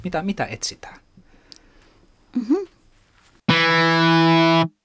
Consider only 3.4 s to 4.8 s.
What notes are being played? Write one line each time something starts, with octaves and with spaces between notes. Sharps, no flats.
E3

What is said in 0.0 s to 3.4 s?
Mitä, mitä etsitään? Mm-hmm.